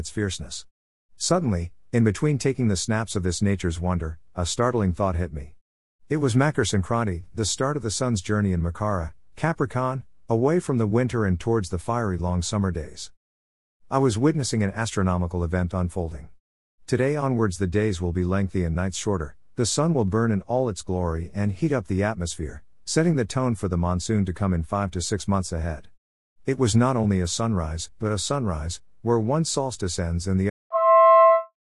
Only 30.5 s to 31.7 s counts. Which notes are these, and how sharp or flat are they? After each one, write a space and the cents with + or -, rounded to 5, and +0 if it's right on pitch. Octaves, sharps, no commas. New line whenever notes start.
E5 +0 C6 +15